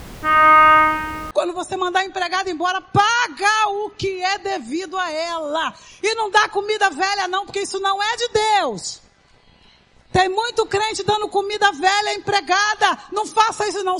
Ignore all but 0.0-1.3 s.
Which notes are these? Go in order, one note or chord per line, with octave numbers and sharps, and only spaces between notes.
D#4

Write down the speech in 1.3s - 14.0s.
Quando você mandar a empregada embora, paga o que é devido a ela. E não dá comida velha não, porque isso não é de Deus. Tem muito crente dando comida velha empregada. Não faça isso não.